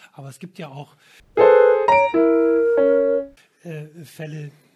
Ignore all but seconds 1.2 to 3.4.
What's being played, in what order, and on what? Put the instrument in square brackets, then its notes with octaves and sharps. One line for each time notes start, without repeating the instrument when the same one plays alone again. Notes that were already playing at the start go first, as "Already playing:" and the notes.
[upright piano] G#4 A4 C5 [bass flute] B4
[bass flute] C#5 [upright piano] A#5 D7
[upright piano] E4 [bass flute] A#4
[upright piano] C#4